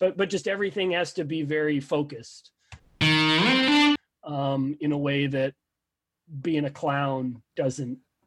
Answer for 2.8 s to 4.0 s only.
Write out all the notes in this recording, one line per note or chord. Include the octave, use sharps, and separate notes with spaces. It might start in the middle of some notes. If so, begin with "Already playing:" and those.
D#3
C4
D4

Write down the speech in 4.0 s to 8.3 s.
um, in a way that being a clown doesn't